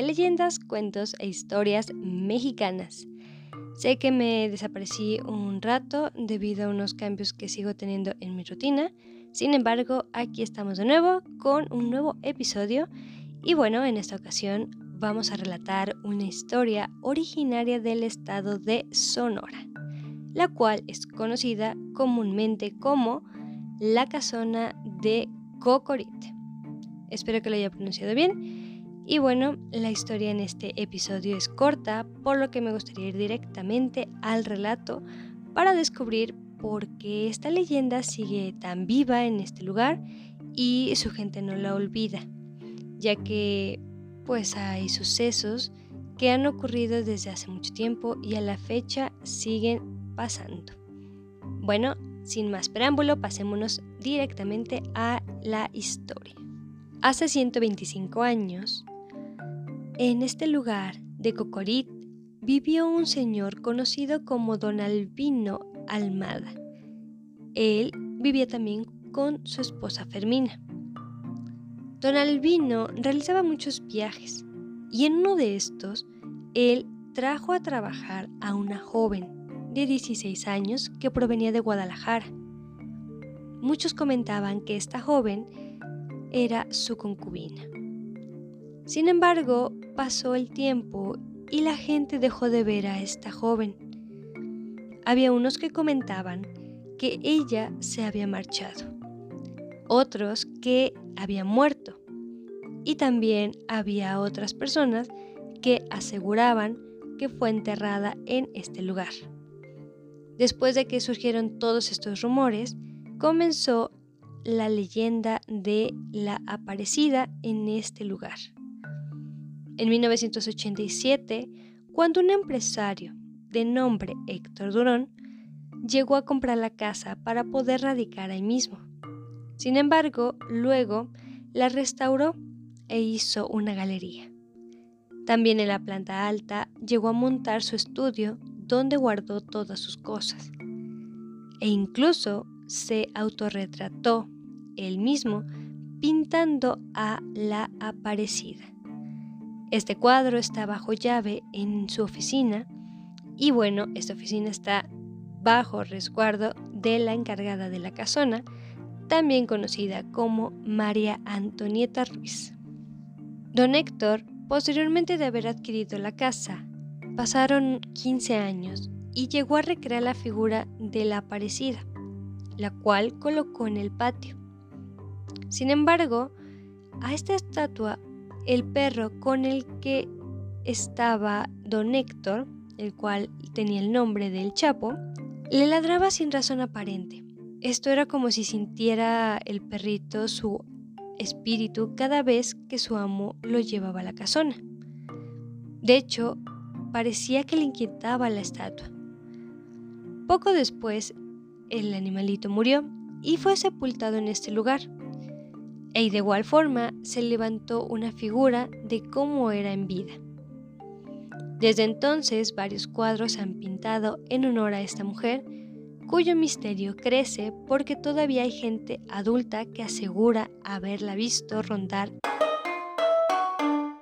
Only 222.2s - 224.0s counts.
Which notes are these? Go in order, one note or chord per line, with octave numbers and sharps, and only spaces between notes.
C#3
D#5
F4
E5
F#4
D4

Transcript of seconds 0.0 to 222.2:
leyendas, cuentos e historias mexicanas. Sé que me desaparecí un rato debido a unos cambios que sigo teniendo en mi rutina, sin embargo aquí estamos de nuevo con un nuevo episodio y bueno, en esta ocasión vamos a relatar una historia originaria del estado de Sonora, la cual es conocida comúnmente como la casona de Cocorite. Espero que lo haya pronunciado bien. Y bueno, la historia en este episodio es corta, por lo que me gustaría ir directamente al relato para descubrir por qué esta leyenda sigue tan viva en este lugar y su gente no la olvida, ya que pues hay sucesos que han ocurrido desde hace mucho tiempo y a la fecha siguen pasando. Bueno, sin más preámbulo, pasémonos directamente a la historia. Hace 125 años, en este lugar de Cocorit vivió un señor conocido como Don Albino Almada. Él vivía también con su esposa Fermina. Don Albino realizaba muchos viajes y en uno de estos él trajo a trabajar a una joven de 16 años que provenía de Guadalajara. Muchos comentaban que esta joven era su concubina. Sin embargo, pasó el tiempo y la gente dejó de ver a esta joven. Había unos que comentaban que ella se había marchado, otros que había muerto y también había otras personas que aseguraban que fue enterrada en este lugar. Después de que surgieron todos estos rumores, comenzó la leyenda de la aparecida en este lugar. En 1987, cuando un empresario de nombre Héctor Durón llegó a comprar la casa para poder radicar ahí mismo. Sin embargo, luego la restauró e hizo una galería. También en la planta alta llegó a montar su estudio donde guardó todas sus cosas. E incluso se autorretrató él mismo pintando a la aparecida. Este cuadro está bajo llave en su oficina y bueno, esta oficina está bajo resguardo de la encargada de la casona, también conocida como María Antonieta Ruiz. Don Héctor, posteriormente de haber adquirido la casa, Pasaron 15 años y llegó a recrear la figura de la aparecida, la cual colocó en el patio. Sin embargo, a esta estatua, el perro con el que estaba don Héctor, el cual tenía el nombre del Chapo, le ladraba sin razón aparente. Esto era como si sintiera el perrito su espíritu cada vez que su amo lo llevaba a la casona. De hecho, parecía que le inquietaba la estatua. Poco después, el animalito murió y fue sepultado en este lugar. E de igual forma se levantó una figura de cómo era en vida. Desde entonces varios cuadros han pintado en honor a esta mujer, cuyo misterio crece porque todavía hay gente adulta que asegura haberla visto rondar